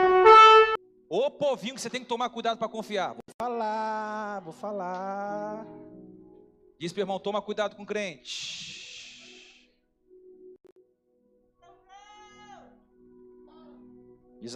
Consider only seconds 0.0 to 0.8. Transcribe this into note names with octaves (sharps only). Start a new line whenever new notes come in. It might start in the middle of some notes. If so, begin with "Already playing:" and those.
Already playing: F#4
A4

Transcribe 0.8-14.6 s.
Ô povinho que você tem que tomar cuidado para confiar. Vou falar, vou falar. Diz para irmão, toma cuidado com crente. Diz